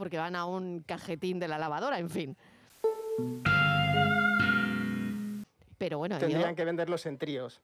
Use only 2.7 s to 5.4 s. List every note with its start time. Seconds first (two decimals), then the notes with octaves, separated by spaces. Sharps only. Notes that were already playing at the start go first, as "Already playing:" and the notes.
2.84 A4
3.18 B2
3.46 G1 F2 C#3 F5 E6
3.94 G#3
4.39 F#2 B2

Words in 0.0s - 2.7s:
Porque van a un cajetín de la lavadora, en fin.